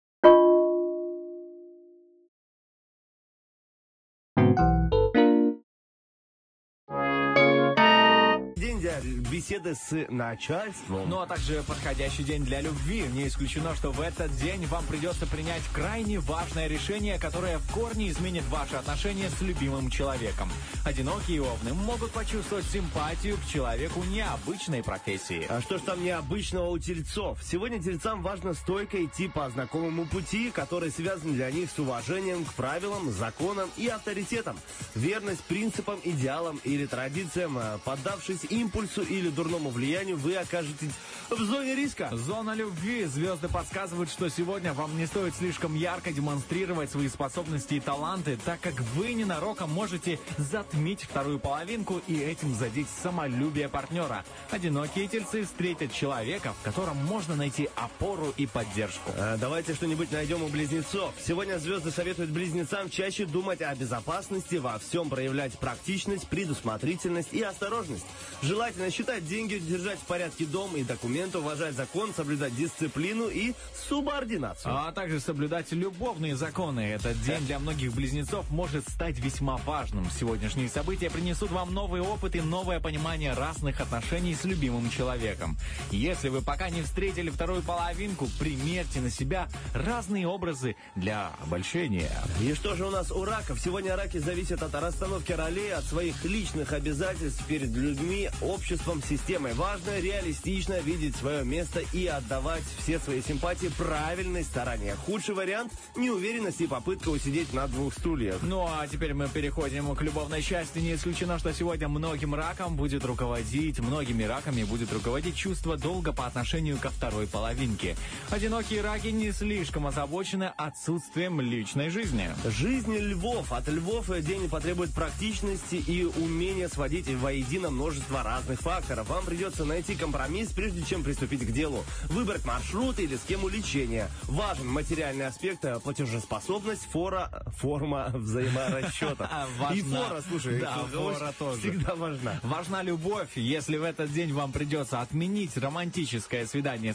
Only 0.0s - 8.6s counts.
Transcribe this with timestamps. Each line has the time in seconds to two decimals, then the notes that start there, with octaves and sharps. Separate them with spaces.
0.24 D4 F4 D#5 C#6
4.37 G#2 B2 D3 B3 C4 F#4
4.57 B1 E3 F#5
4.92 G1 A4 B4
5.14 A#3 D4 F4 A#4
6.90 C#2 C#3 G#4
7.36 C#3 A#3 F4 C#5
7.77 C2 A3 D#5 A#5